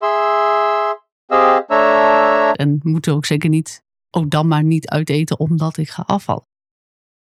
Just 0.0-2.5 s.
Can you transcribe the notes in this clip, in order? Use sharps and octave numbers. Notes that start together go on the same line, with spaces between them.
G#4 E5 C6 E6
C4 G4 G#4 D#5 F5 E6
A3 D4 C#5 E5 A#5 E6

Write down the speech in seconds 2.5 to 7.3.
En moeten ook zeker niet, ook dan maar niet uit eten omdat ik ga afvallen.